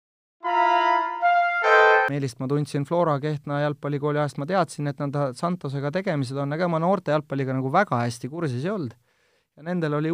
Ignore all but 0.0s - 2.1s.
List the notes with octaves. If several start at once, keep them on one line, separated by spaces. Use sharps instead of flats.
E4 F4 F5 A#5 B5
F5
A4 B4 C5 D#5 G5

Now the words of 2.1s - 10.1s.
Meelist ma tundsin Flora Kehtna jalgpallikooli ajast, ma teadsin, et nad Santosega tegemised on, aga ma noorte jalgpalliga nagu väga hästi kursis ei olnud. ja nendel oli